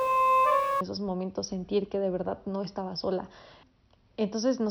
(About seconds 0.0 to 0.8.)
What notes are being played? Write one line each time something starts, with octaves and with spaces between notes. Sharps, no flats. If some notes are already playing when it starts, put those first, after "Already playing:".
Already playing: C5
D5
C#5